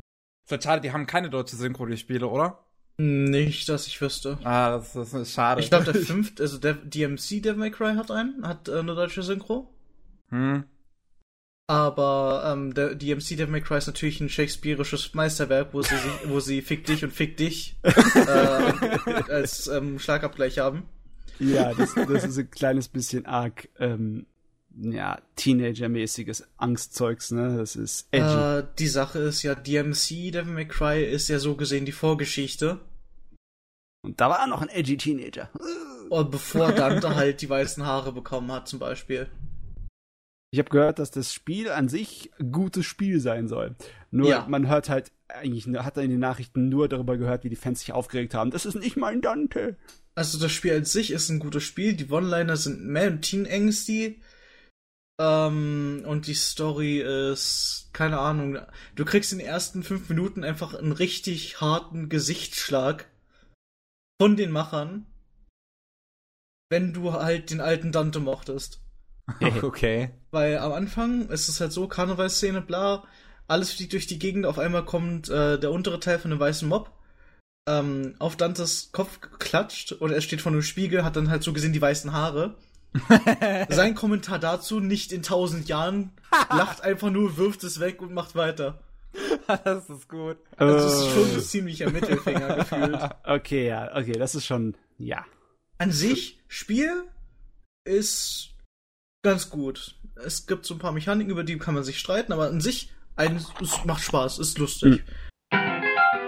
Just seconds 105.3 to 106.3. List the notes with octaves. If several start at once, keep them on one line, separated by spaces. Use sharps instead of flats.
E3 G3 A#4 F#5 F#6
E3 F3 C4 F4
G#4 C5
F5 G5 F6
B3 G4 B4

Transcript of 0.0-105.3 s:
Ist schade, die haben keine deutsche Synchro, die Spiele, oder? Nicht, dass ich wüsste. Ah, das, das ist schade. Ich glaube, der fünfte, also der DMC Devil May Cry hat einen, hat äh, eine deutsche Synchro. Hm. Aber ähm, der, die MC Devil May Cry ist natürlich ein shakespearisches Meisterwerk, wo sie, wo sie Fick dich und Fick dich äh, als ähm, Schlagabgleich haben. Ja, das, das ist ein kleines bisschen arg, ähm, ja, Teenager-mäßiges Angstzeugs, ne? Das ist edgy. Äh, die Sache ist ja, DMC Devil May Cry ist ja so gesehen die Vorgeschichte. Und da war noch ein edgy Teenager. Und bevor Dante halt die weißen Haare bekommen hat, zum Beispiel. Ich habe gehört, dass das Spiel an sich gutes Spiel sein soll. Nur ja. man hört halt eigentlich hat er in den Nachrichten nur darüber gehört, wie die Fans sich aufgeregt haben. Das ist nicht mein Dante. Also das Spiel an sich ist ein gutes Spiel. Die One-Liner sind mehr Teen-Angsty. Ähm, und die Story ist, keine Ahnung, du kriegst in den ersten fünf Minuten einfach einen richtig harten Gesichtsschlag von den Machern, wenn du halt den alten Dante mochtest. okay. Weil am Anfang ist es halt so, Karnevalsszene, bla, alles fliegt durch die Gegend, auf einmal kommt äh, der untere Teil von einem weißen Mob ähm, auf Dantes Kopf klatscht und er steht vor einem Spiegel, hat dann halt so gesehen die weißen Haare. Sein Kommentar dazu, nicht in tausend Jahren, lacht einfach nur, wirft es weg und macht weiter. das ist gut. Das ist schon ein ziemlicher Mittelfinger gefühlt. Okay, ja, okay, das ist schon, ja. An sich, Spiel ist ganz gut. Es gibt so ein paar Mechaniken, über die kann man sich streiten, aber an sich ein, es macht Spaß, ist lustig. Mhm.